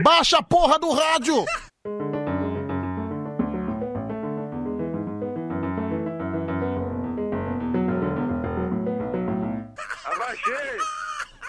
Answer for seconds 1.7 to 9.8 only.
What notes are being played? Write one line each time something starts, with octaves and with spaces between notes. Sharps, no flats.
G#3
D3
D4
F#2
G#3
C#3
F#2
F#2
A3
D3
D4
D2
F#3
A2
B3
A1
A3
D3
D4
E2
G#3
E3
G#2
G#2
B3
E3
F#2
F#2
A3
E3
E4
F#2
E3
F#2
B3
F#1
B2
E2
G#3
F#1
B2
E2
F#3
E1
D3
E2
E1
E1
F#3
A2
B3
B1
F#3
A2
B1